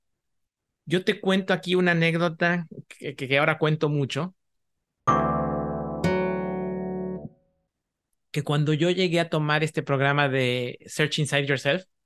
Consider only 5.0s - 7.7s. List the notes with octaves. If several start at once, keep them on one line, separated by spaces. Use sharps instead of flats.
D2 E3 C4 C#6 D6
F#3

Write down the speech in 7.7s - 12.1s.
que cuando yo llegué a tomar este programa de Search Inside Yourself,